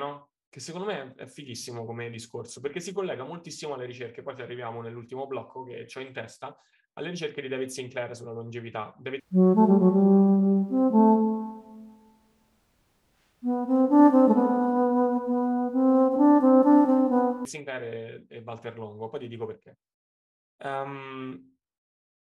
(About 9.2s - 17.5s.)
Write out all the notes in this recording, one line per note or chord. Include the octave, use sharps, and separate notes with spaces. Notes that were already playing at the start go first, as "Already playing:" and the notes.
F#3
A3
G3
F#3
G3
C4
A3
B3
C4
D4
C4
A3
B3
B3
C4
C4
D4
C4
D4
C4
B3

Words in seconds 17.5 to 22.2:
Sinclair e, e Walter Longo, poi ti dico perché. Um,